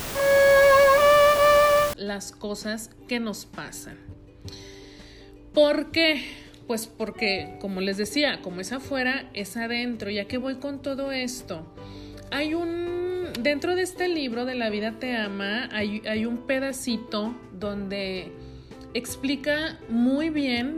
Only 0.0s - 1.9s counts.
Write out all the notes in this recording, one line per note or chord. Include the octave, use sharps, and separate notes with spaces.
C#5
D5
D5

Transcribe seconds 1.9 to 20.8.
las cosas que nos pasan. ¿Por qué? Pues porque, como les decía, como es afuera, es adentro. Ya que voy con todo esto, hay un, dentro de este libro de La vida te ama, hay, hay un pedacito donde explica muy bien,